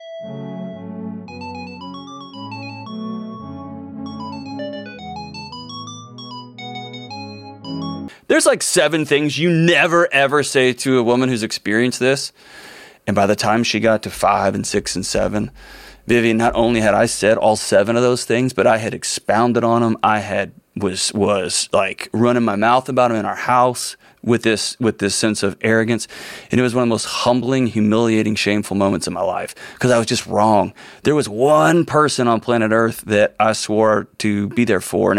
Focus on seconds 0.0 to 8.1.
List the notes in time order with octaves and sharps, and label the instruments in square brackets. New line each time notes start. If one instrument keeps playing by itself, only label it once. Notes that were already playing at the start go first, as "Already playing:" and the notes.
Already playing: [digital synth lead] E5
[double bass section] C#3 F#3 A3 C#4
G#2 F#3 A3 C#4
[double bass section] F#2 C#3 F#3 B3 [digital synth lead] G#5
[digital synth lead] A5
G#5
A5
[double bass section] C#3 F#3 C#4 [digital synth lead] B5
[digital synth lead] C#6
D6
C#6
[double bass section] A2 G#3 C#4 [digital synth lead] B5
[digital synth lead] A5
G#5
A5
[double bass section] B2 F#3 A3 [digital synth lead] C#6
[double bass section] F#2 D3 A3 C#4
F#2 D3 A3 C#4
[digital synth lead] C#6
B5
A5
[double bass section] A2 G#3 C#4 [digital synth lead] G#5
[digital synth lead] D5
D5
B4
[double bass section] E2 C#3 E3 G#3 [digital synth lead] F#5
[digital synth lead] G#5
A5
[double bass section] A2 E3 B3 [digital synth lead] B5
[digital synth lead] C#6
D6
[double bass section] B2 G#3 B3
[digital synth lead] C#6
B5
[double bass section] B2 G#3 B3 [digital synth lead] F#5
[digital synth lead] F#5
F#5
[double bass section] G#2 G#3 C#4 [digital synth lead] G#5
[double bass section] F#2 E3 G#3 C#4 [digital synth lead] B5
[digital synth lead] C#6